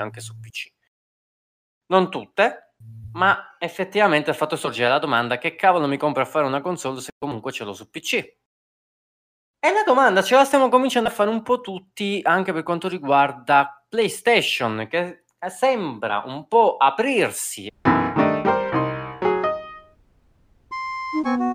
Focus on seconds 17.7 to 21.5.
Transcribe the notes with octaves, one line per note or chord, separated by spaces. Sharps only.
B1 F#2 B2 E3
D#3 G3 A3 D4 D#4
G3 G4 A#4 C5
C2 D#4 C6
F#3 G#4
D#5
C6
D#4
B3 C4 G#5 C#6
F#4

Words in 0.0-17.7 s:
anche su PC. Non tutte, ma effettivamente ha fatto sorgere la domanda che cavolo mi compro a fare una console se comunque ce l'ho su PC? E la domanda ce la stiamo cominciando a fare un po' tutti anche per quanto riguarda PlayStation, che sembra un po' aprirsi